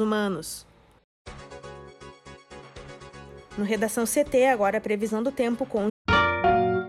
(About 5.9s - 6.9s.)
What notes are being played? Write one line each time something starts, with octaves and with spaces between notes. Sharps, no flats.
F2 A#4 D5
F#2 A#2 F#4 F5